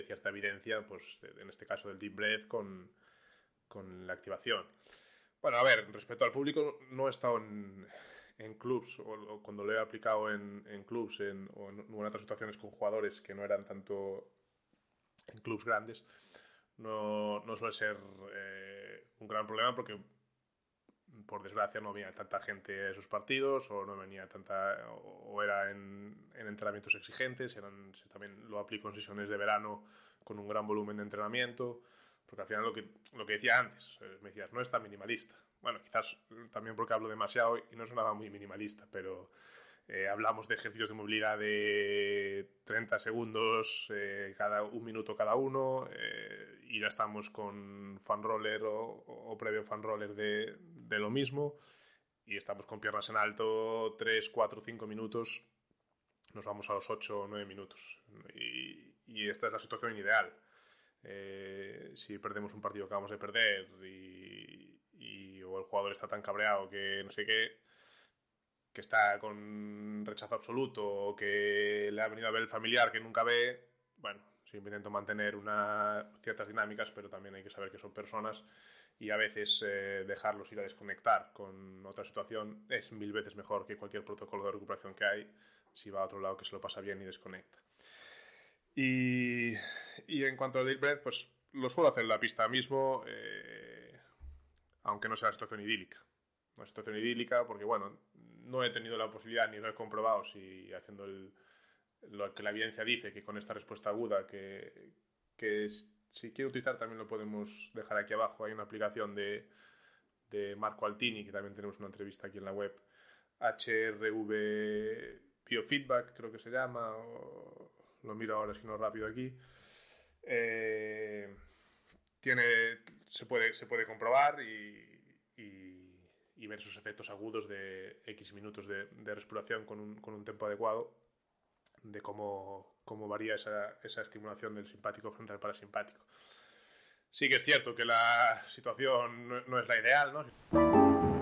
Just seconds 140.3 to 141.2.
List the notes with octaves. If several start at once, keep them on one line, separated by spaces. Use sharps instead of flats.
D#2 E4 D5 B5
F#2 A3 C#4 G4 G#4 A5
E2 G2 C#3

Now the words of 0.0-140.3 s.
cierta evidencia, pues en este caso del deep breath con, con la activación. Bueno, a ver, respecto al público, no he estado en, en clubs, o, o cuando lo he aplicado en, en clubs en, o en, en otras situaciones con jugadores que no eran tanto en clubs grandes, no, no suele ser eh, un gran problema porque por desgracia no venía tanta gente a esos partidos o no venía tanta o era en, en entrenamientos exigentes eran también lo aplico en sesiones de verano con un gran volumen de entrenamiento porque al final lo que, lo que decía antes eh, me decías no es tan minimalista bueno quizás también porque hablo demasiado y no sonaba muy minimalista pero eh, hablamos de ejercicios de movilidad de 30 segundos, eh, cada un minuto cada uno, eh, y ya estamos con fan roller o, o previo fan roller de, de lo mismo, y estamos con piernas en alto 3, 4, 5 minutos, nos vamos a los 8 o 9 minutos. Y, y esta es la situación ideal. Eh, si perdemos un partido que acabamos de perder y, y- o el jugador está tan cabreado que no sé qué, que está con rechazo absoluto o que le ha venido a ver el familiar que nunca ve, bueno, siempre intento mantener una, ciertas dinámicas, pero también hay que saber que son personas y a veces eh, dejarlos ir a desconectar con otra situación es mil veces mejor que cualquier protocolo de recuperación que hay si va a otro lado que se lo pasa bien y desconecta. Y, y en cuanto al deep breath, pues lo suelo hacer en la pista mismo, eh, aunque no sea situación idílica una situación idílica, porque bueno, no he tenido la posibilidad ni lo he comprobado si haciendo lo que la evidencia dice, que con esta respuesta aguda, que, que si quiere utilizar también lo podemos dejar aquí abajo, hay una aplicación de, de Marco Altini, que también tenemos una entrevista aquí en la web, HRV Biofeedback creo que se llama, lo miro ahora si no rápido aquí. Eh, tiene, se, puede, se puede comprobar y- y ver sus efectos agudos de X minutos de, respiración con un, con un tempo adecuado, de cómo, cómo varía esa, esa estimulación del simpático frente al parasimpático. Sí que es cierto que la situación no, no es la ideal, ¿no? Si